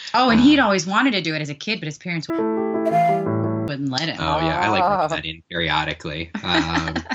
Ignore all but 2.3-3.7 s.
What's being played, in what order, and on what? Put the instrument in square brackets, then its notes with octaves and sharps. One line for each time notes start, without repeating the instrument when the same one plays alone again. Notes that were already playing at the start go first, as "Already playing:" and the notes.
Already playing: [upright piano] E4
A3
G4
E4
[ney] E5
[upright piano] E3 [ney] F5
[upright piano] G3
A2
A2